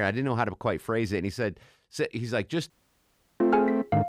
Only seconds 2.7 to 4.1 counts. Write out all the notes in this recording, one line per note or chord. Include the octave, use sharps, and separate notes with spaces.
A3 C4 F4
G#4 G#5 F6
B6
G#2 D3 D#3 F5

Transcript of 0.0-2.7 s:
I didn't know how to quite phrase it." And he said, sa- "He's like, just